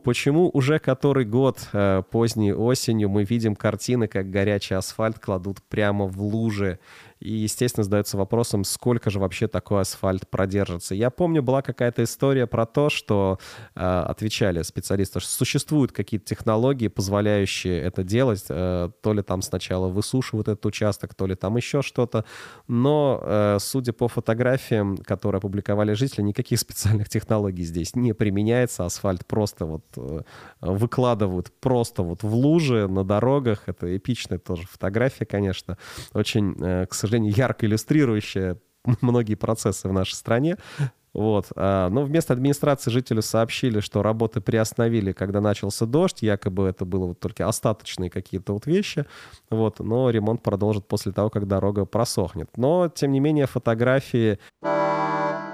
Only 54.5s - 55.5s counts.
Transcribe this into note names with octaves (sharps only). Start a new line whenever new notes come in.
D#3 G3 D4 E4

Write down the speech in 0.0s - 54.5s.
почему уже который год э, поздней осенью мы видим картины, как горячий асфальт кладут прямо в лужи и, естественно, задается вопросом, сколько же вообще такой асфальт продержится. Я помню, была какая-то история про то, что э, отвечали специалисты, что существуют какие-то технологии, позволяющие это делать. Э, то ли там сначала высушивают этот участок, то ли там еще что-то. Но, э, судя по фотографиям, которые опубликовали жители, никаких специальных технологий здесь не применяется. Асфальт просто вот э, выкладывают просто вот в лужи на дорогах. Это эпичная тоже фотография, конечно. Очень, э, к сожалению, сожалению, ярко иллюстрирующая многие процессы в нашей стране. Вот. А, но вместо администрации жители сообщили, что работы приостановили, когда начался дождь. Якобы это было вот только остаточные какие-то вот вещи. Вот. Но ремонт продолжит после того, как дорога просохнет. Но, тем не менее, фотографии